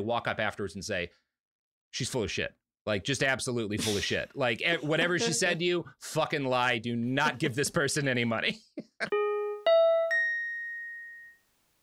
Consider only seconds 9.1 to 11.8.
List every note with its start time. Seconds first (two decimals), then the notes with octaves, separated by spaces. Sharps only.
9.12 G#4
9.66 E5
10.11 A#6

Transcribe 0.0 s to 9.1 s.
walk up afterwards and say, she's full of shit. Like just absolutely full of shit. Like whatever she said to you, fucking lie. Do not give this person any money.